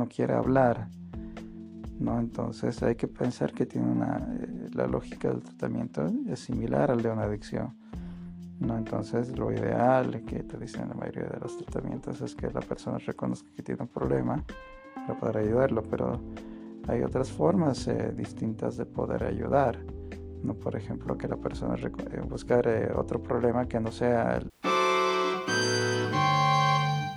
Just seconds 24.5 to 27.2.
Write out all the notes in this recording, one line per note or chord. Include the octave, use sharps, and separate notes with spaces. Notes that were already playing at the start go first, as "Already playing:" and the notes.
F#3 D4 E4 A4 C5 D6
A2 F#3 A3 B3 D#4 G6
G2 D3 A3 C5 C#5 G5 C6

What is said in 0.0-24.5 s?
no quiere hablar. ¿no? Entonces hay que pensar que tiene una, eh, la lógica del tratamiento es similar al de una adicción. ¿No? Entonces lo ideal que te dicen la mayoría de los tratamientos es que la persona reconozca que tiene un problema para poder ayudarlo, pero hay otras formas eh, distintas de poder ayudar. ¿no? Por ejemplo, que la persona eh, buscar eh, otro problema que no sea el